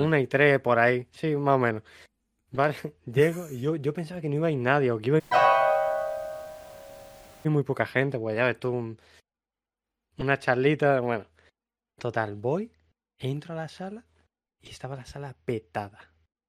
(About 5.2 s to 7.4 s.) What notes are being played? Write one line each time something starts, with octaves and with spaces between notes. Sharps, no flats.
C#5 D#5 E5 F#5 G5 B5